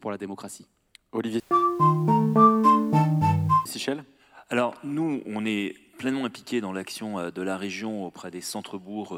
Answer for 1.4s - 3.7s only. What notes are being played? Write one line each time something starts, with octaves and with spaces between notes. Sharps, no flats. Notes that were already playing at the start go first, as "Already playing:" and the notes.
F4 D6
D#3 C6
A3 A#5
A3 D6
D4 C6
D#3 A5
G2 A5
C6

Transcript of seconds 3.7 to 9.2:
Sichel? Alors nous, on est pleinement impliqué dans l'action euh, de la région auprès des centres-bourgs,